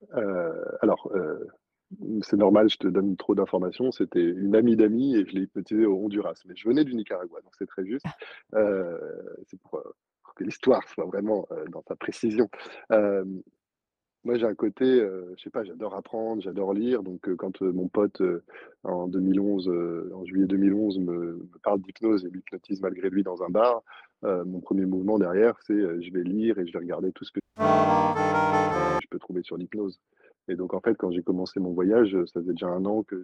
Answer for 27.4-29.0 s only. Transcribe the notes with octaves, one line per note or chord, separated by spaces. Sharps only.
G2 D#3 A3
A#3
G2 D#3 A4
A#4
A4
D#2 D3 F3 A4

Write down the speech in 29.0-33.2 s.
je peux trouver sur l'hypnose. Et donc, en fait, quand j'ai commencé mon voyage, ça faisait déjà un an que